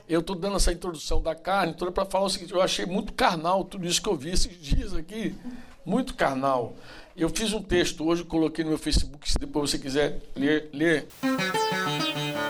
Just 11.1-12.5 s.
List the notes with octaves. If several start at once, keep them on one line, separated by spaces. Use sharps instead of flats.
C4
F#3
A4
F#3
D3
D#4
D3
A2